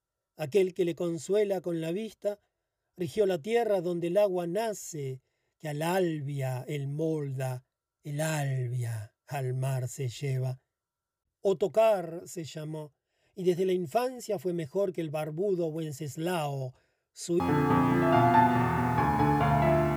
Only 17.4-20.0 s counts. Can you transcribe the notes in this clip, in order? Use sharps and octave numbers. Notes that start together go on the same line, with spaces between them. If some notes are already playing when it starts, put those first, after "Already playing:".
Already playing: F2 G#5
D3
F2
F3
E5
B2 F5
B2 A5
E2
E2
D2 G#5
D3 G#5
D2 F5
F3 E5